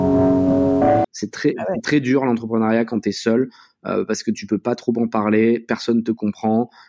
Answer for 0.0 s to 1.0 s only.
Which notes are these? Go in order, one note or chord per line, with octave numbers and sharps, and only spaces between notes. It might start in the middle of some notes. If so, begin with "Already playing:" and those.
Already playing: F#2 C#3 F#3
F#2
C#3 F#3
A2 D5 F#5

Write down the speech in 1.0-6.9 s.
C'est très, ah ouais. très dur l'entrepreneuriat quand tu es seul parce que tu peux pas trop en parler, personne te comprend.